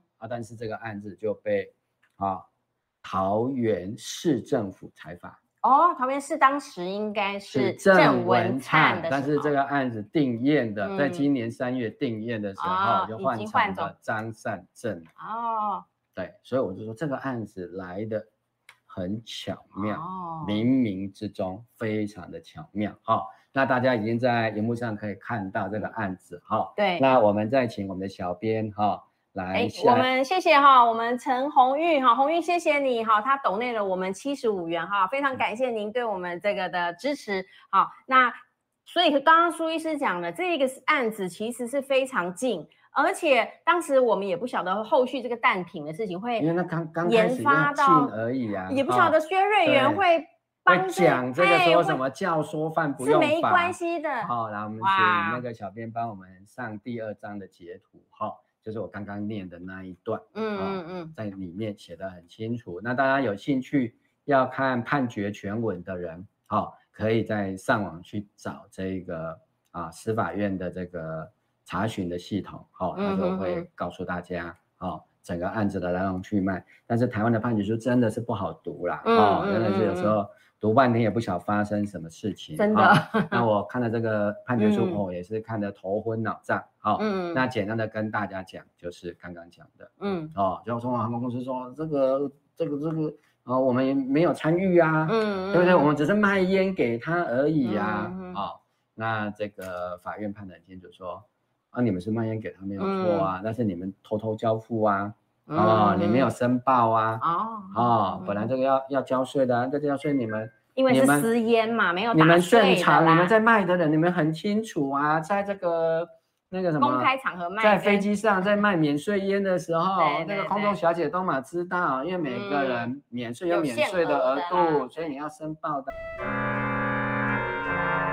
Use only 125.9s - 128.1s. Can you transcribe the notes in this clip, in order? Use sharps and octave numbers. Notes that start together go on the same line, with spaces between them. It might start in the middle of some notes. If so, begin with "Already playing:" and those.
Already playing: E5
B2 G#3 C#4 C5 D5
C5 D5
A#4 C5
F#2 D3 F3 A#4 C5